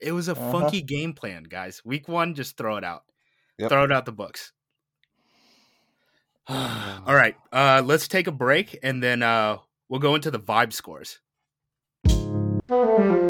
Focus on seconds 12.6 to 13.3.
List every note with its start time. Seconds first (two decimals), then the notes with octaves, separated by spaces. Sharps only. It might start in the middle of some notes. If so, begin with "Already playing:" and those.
12.71 B3
12.84 A3
12.98 G3
13.10 F3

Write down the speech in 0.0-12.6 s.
It was a uh-huh. funky game plan, guys. Week one, just throw it out. Yep. Throw it out the books. All right, uh, let's take a break and then uh, we'll go into the vibe scores.